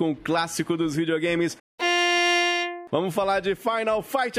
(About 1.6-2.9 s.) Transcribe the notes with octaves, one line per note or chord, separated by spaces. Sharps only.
F4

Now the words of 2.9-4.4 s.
Vamos falar de Final Fight